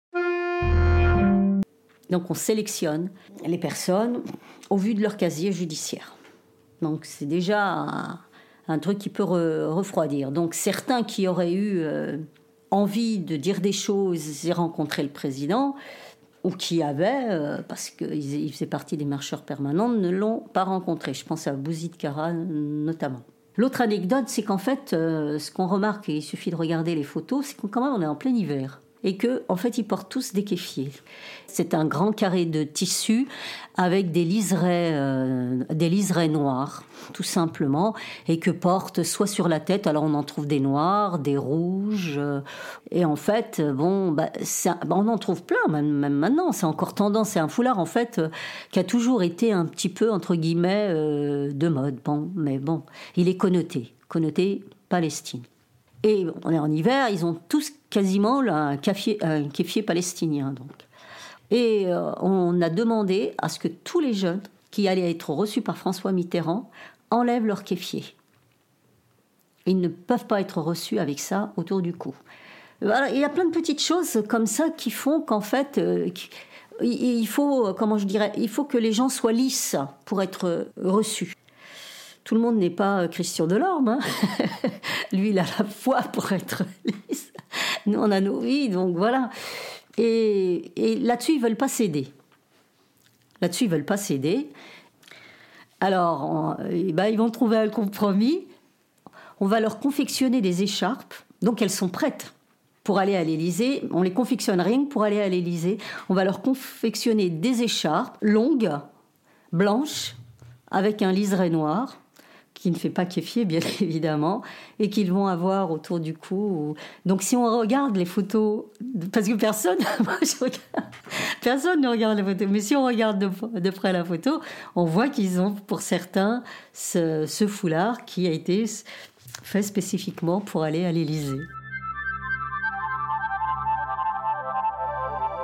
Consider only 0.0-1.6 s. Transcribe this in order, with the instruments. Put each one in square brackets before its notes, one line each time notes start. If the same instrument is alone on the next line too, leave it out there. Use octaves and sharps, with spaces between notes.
[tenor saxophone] F4
[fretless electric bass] E1
G3